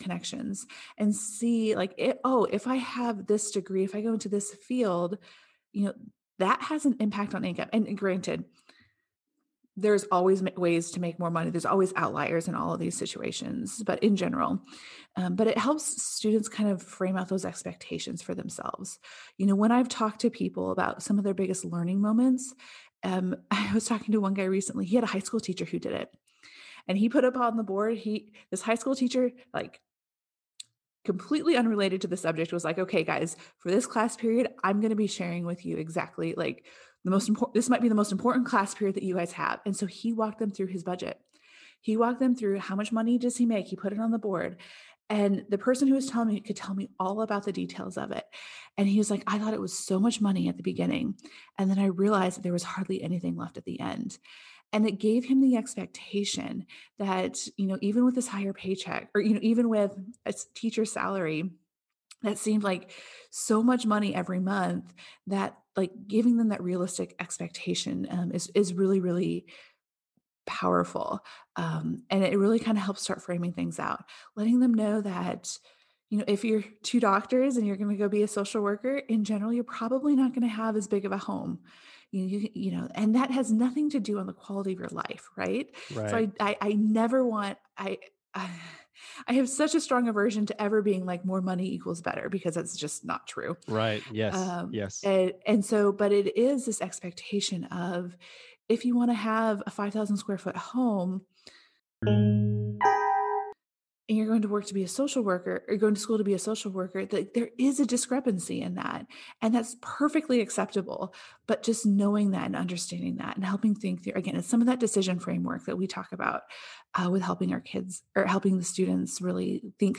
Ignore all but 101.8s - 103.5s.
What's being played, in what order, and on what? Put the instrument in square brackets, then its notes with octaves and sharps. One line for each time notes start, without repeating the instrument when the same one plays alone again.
[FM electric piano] A2 G#3
G#4 G5 G#5 A#5 B5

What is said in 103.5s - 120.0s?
and you're going to work to be a social worker or going to school to be a social worker that there is a discrepancy in that and that's perfectly acceptable. But just knowing that and understanding that and helping think through again it's some of that decision framework that we talk about uh, with helping our kids or helping the students really think